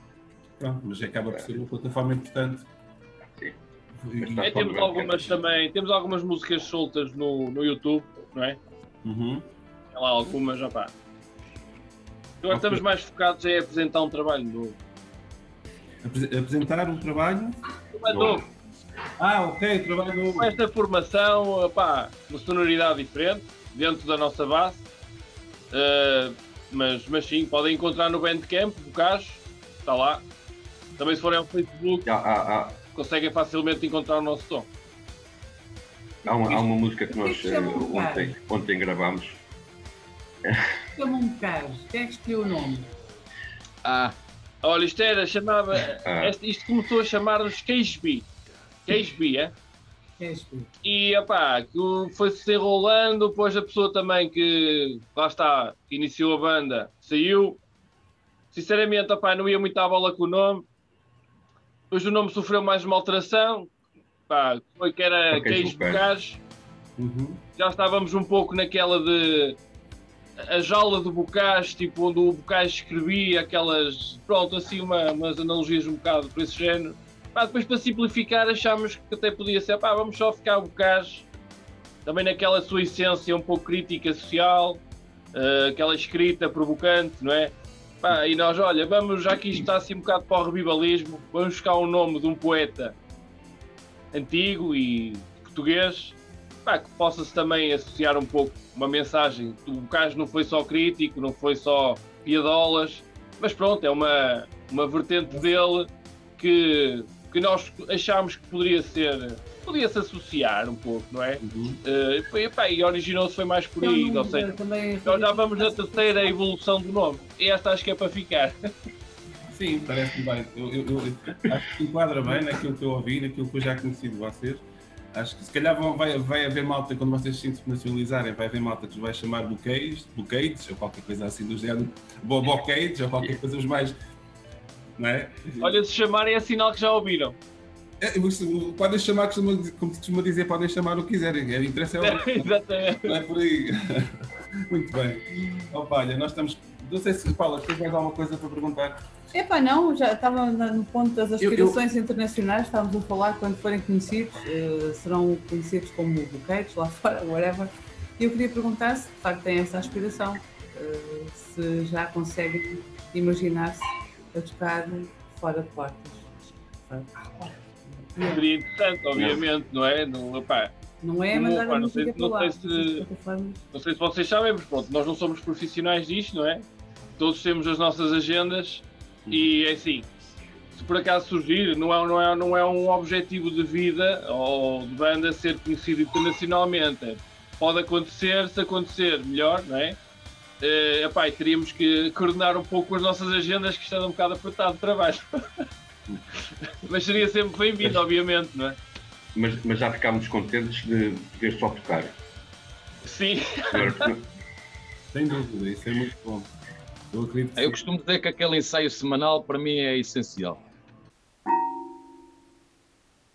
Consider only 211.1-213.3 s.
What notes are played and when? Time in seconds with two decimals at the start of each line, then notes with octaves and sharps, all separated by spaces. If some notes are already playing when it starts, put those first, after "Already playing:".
211.46 C#4 E4 F4 A#5